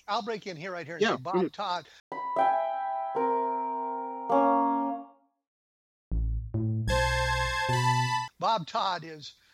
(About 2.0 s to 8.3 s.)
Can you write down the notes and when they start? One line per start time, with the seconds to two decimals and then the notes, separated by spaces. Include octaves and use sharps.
2.12 B5
2.36 E5 G5 G#5
3.15 C4 A#4
4.29 A#3 C#4
6.12 A1
6.54 A2
6.88 B1 C5 A5 G#6
7.69 B2 A5 B5